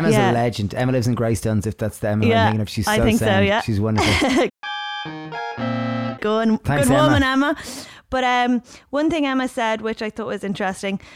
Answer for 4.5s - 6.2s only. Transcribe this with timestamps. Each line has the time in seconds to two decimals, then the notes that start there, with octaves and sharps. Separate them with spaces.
4.63 G#5 D6 G6
5.06 D#3
5.32 A#4 F5 G#5
5.58 A#2 C4 E5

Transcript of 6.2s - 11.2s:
Go on. Thanks, good Emma. woman, Emma. But um, one thing Emma said, which I thought was interesting,